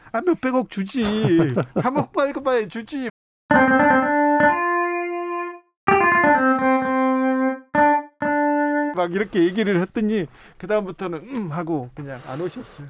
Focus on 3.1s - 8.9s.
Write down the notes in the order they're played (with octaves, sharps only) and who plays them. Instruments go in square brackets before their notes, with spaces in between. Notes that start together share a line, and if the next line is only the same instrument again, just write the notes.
[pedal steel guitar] D4
C4
C4
D4
C4
D4
D4
F4
G4
F4
F4
D4
C4
C4
C4
D4
D4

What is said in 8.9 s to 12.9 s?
막 이렇게 얘기를 했더니, 그다음부터는, 음, 하고 그냥 안 오셨어요.